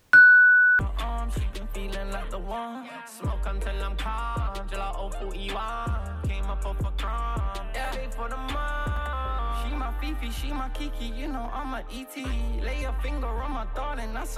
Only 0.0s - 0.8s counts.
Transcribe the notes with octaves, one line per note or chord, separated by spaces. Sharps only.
F#6